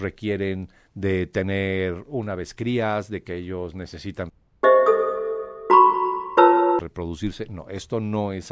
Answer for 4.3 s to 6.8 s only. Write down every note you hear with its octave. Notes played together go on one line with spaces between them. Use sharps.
G4 C5 D#5 E5
A4 D#6
F#4 A#5 B5 C#6
F4 B4 C#5 A5 A#5 E6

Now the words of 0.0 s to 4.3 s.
requieren de tener una vez crías, de que ellos necesitan